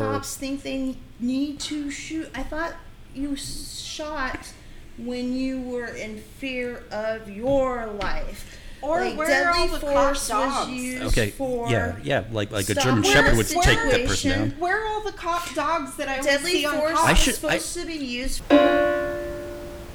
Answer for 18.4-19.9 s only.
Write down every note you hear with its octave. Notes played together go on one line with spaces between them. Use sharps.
C#4 D4 F4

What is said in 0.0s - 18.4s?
cops think they need to shoot? I thought you shot when you were in fear of your life. Or like where are all deadly the cop force dogs? was used Okay. for Yeah, yeah. Like like a German Shepherd would take that person down. Where are all the cop dogs that I always Deadly see on force cops? I was should- I- supposed to be used